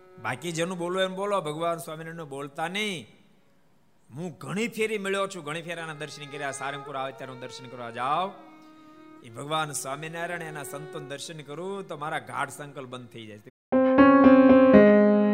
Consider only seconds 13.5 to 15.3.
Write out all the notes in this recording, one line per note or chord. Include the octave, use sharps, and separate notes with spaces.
C4
C#4
C4
C4
G#3